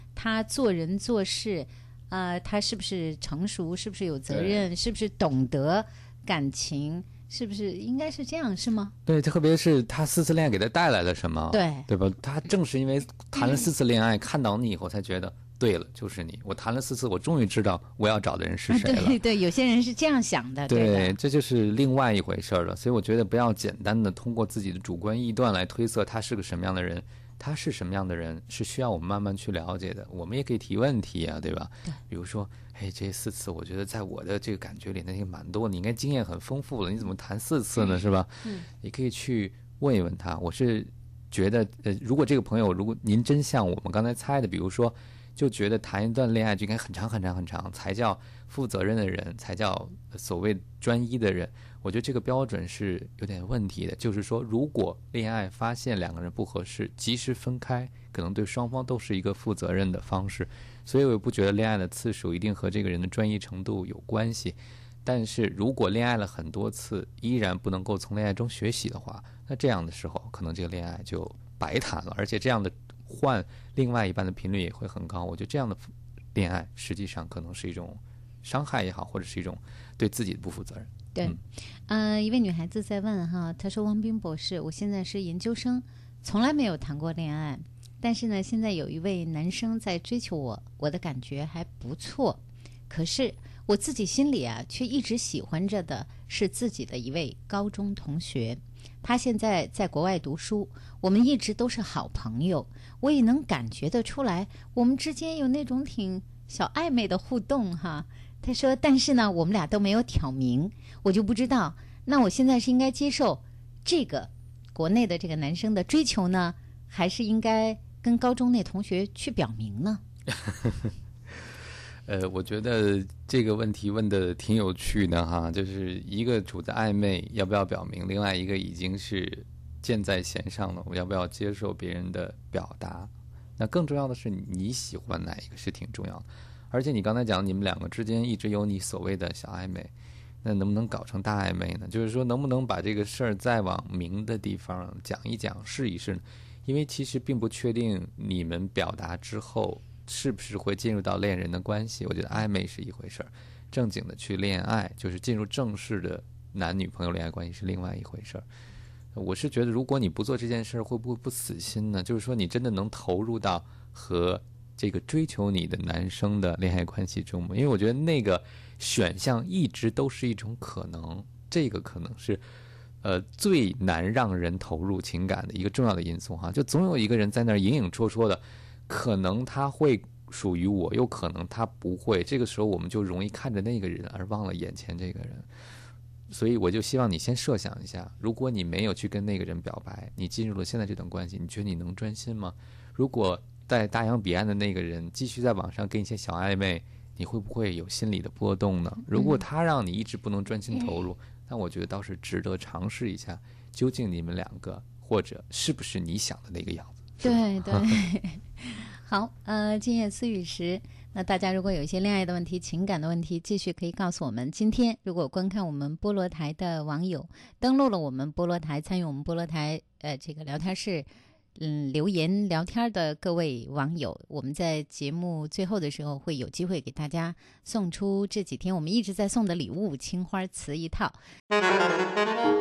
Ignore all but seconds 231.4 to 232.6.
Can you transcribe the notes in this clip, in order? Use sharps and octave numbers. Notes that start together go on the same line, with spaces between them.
G#3
F#3
G3 F#4 A4 D5
F3
E3
F#3
G#3
A3
A#3
D#4 G#4